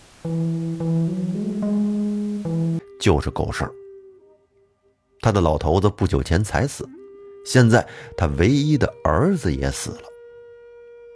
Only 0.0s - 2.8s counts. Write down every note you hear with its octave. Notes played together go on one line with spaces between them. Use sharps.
E3
E3
F#3
G#3
A3
G#3
G#3
E3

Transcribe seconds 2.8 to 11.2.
就是狗剩。他的老头子不久前才死，现在他唯一的儿子也死了。